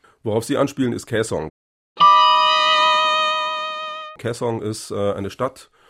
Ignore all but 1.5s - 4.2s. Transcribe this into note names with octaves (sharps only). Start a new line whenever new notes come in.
D#5 B5 D6